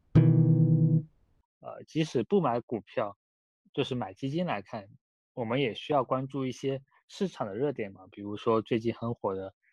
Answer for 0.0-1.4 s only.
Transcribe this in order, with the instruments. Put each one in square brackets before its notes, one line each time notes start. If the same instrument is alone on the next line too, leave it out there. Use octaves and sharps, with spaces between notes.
[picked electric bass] B2 D#3 E3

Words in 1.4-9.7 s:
呃，即使不买股票，就是买基金来看，我们也需要关注一些市场的热点嘛，比如说最近很火的